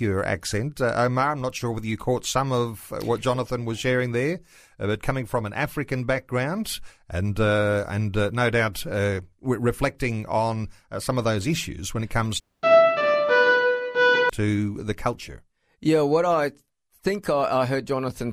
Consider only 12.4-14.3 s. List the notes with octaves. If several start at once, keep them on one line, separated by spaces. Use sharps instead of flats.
E5
D5
B4
B4